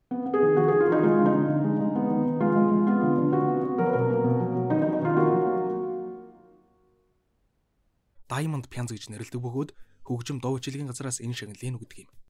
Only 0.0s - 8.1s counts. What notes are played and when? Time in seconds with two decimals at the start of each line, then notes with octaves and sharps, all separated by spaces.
0.11 B3
0.26 B3
0.34 G#4
0.42 D#3
0.57 D#3 F#4
0.68 D#3 G#4
0.80 F4
0.88 D#3 D#4
1.03 G#3 F4
1.19 D3
1.26 D#4
1.34 D3
1.48 D3
1.64 G#3
1.80 G#3
1.95 B3
2.10 D#3
2.25 D#3
2.40 G#3 F4
2.56 G#3
2.71 G#3
2.87 B3 F4
3.03 D3
3.18 D3
3.32 D3 F#4
3.48 B3
3.63 B3
3.78 F#3 A#4
3.86 B4
3.93 B2 A#4
4.10 A#3
4.24 B2
4.40 F#3
4.55 F#3
4.70 D#3 D#4
4.82 D#4
4.86 D#3
4.93 D#4
5.02 D#3 F4
5.16 A#3 F#4
5.33 F#3
5.47 A#3